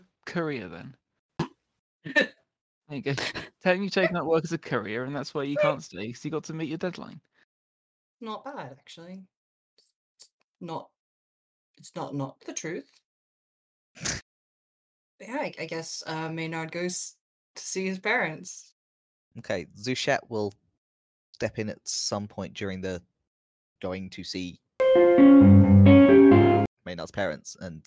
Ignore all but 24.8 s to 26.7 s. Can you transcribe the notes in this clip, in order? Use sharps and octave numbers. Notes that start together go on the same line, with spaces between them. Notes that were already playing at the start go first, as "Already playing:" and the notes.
Already playing: C5
F4
C#4
G2
G2
C#4 C#5
C#4 G4
G#2 F4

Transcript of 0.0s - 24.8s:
a courier then. there you go. Tell them you've taken up work as a courier, and that's why you can't stay. So you got to meet your deadline. Not bad, actually. Not. It's not not the truth. But yeah, I, I guess uh, Maynard goes to see his parents. Okay, Zuchet will step in at some point during the going to see